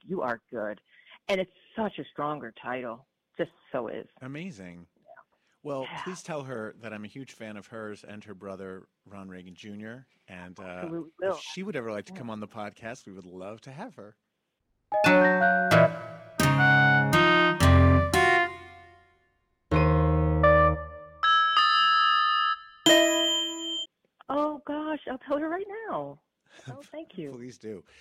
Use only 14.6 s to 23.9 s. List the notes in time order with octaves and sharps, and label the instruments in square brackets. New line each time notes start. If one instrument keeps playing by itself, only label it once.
[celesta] D#5 G#5
[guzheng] F#3 A5 [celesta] D4 F#6 D#7
[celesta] G6 A#6
F5 F#6 G6
[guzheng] A#2 E3 [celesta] D5 D#5
[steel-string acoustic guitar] G#2 C#3 [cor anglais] D#4
[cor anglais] F#5
[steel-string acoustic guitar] F3 [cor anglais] D#4
[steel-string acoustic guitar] F2 C3 [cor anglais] D5
[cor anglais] F4 [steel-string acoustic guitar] F#4
[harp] D#2 C5 D#7
[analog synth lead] D5
[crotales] E6 G#6
D#6 A6
[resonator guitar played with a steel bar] E4 D#5 [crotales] G7